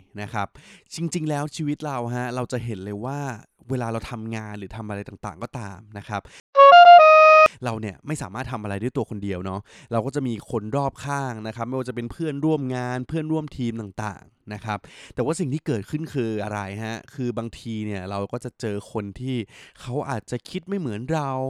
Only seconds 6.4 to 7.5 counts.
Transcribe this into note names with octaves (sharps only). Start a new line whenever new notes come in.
C#5
F5
F5
D#5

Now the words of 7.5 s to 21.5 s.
เราเนี่ยไม่สามารถทำอะไรด้วยตัวคนเดียวเนาะเราก็จะมีคนรอบข้างนะครับ ไม่ว่าจะเป็นเพื่อนร่วมงานเพื่อนร่วมทีมต่างๆนะครับแต่ว่าสิ่งที่เกิดขึ้นคืออะไรฮะคือบางทีเนี่ยเราก็จะเจอคนที่เขาอาจจะคิดไม่เหมือนเรา